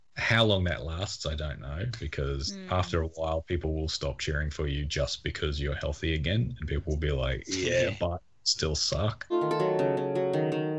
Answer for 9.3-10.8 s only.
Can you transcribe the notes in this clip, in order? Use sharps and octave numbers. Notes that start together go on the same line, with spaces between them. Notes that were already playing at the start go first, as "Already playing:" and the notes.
Already playing: A3 D#4 F4
D#3
A4
F#3
C#3
C#3
F#3
D#3
D#3